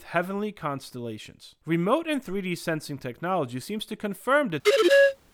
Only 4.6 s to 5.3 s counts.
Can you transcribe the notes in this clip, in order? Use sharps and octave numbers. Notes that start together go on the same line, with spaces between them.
G#4
C#5
A4
F4
C#5